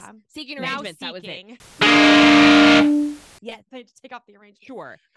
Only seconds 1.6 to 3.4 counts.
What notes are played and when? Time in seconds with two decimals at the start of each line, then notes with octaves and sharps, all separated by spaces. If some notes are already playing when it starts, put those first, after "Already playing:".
1.82 G#3 A#3 D4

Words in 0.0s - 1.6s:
Yeah. Seeking arrangements. That was it.